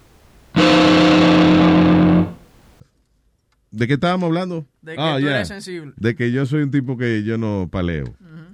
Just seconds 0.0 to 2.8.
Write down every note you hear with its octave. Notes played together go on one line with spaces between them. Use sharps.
F2 D#4 B4 C5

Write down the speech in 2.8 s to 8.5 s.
¿De qué estábamos hablando? De que Ah, tú yeah. eres sensible. De que yo soy un tipo que yo no paleo.